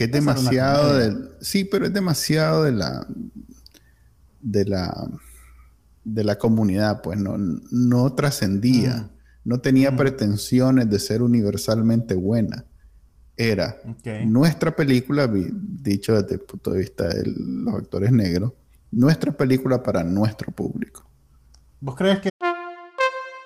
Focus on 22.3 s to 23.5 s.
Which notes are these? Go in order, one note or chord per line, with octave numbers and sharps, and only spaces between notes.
F4
C5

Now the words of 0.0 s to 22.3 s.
es demasiado de, Sí, pero es demasiado de la. de la. de la comunidad, pues no, no trascendía. No tenía pretensiones de ser universalmente buena. Era nuestra película, dicho desde el punto de vista de los actores negros, nuestra película para nuestro público. ¿Vos crees que